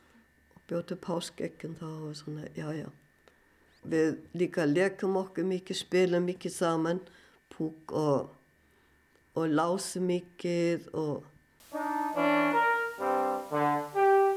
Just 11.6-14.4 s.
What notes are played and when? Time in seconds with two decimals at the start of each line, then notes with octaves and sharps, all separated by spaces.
11.72 D4 D#4
12.14 E3 C#4 D4
12.52 A#4
12.98 G2 G3 C4
13.51 D3
13.95 G4